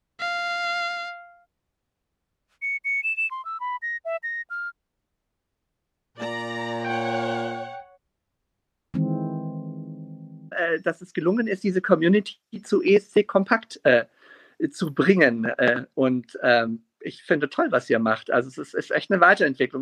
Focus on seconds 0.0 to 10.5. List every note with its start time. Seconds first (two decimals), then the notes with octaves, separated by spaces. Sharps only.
0.20 F5
2.62 C#7
2.85 C#7
3.04 E7
3.17 E7
3.31 C6
3.45 E6
3.60 B5
3.82 A#6
4.05 E5
4.23 A#6
4.50 F6
6.18 A#2 D5 A#5
6.85 C#5 F#5 G5
8.94 D#3 E3 G#3 C4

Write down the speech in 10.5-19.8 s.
äh, dass es gelungen ist, diese Community zu ESC Kompakt äh, zu bringen. und ähm, ich finde toll, was ihr macht. Also es ist, ist, echt eine Weiterentwicklung.